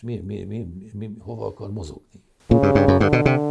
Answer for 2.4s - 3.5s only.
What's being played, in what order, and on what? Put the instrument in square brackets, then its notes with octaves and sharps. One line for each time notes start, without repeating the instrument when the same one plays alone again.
[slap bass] A#2 [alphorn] C#3
[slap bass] G2
G2
F#2
[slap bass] G2 [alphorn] D3
[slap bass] B2
C3